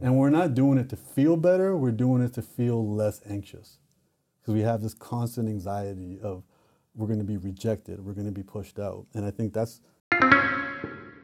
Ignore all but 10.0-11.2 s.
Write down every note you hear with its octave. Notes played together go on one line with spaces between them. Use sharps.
F4
C4
C#4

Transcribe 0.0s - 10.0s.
And we're not doing it to feel better, we're doing it to feel less anxious. Because we have this constant anxiety of we're going to be rejected, we're going to be pushed out. And I think that's,